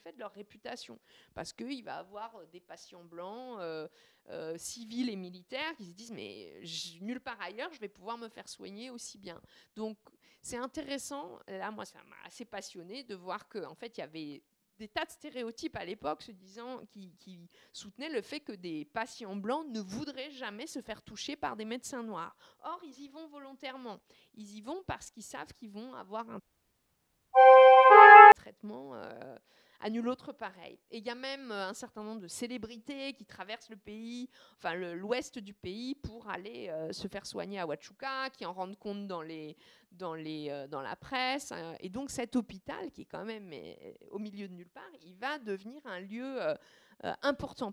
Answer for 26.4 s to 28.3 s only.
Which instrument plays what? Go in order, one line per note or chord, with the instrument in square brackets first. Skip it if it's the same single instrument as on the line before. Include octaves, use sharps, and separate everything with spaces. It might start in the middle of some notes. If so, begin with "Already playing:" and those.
[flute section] C5 G5 C6
[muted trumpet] G#4 [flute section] A4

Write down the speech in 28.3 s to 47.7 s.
traitement euh, à nul autre pareil. Et il y a même euh, un certain nombre de célébrités qui traversent le pays, enfin l'ouest du pays, pour aller euh, se faire soigner à Huachuca, qui en rendent compte dans, les, dans, les, dans la presse. et donc cet hôpital, qui est quand même au milieu de nulle part, il va devenir un lieu important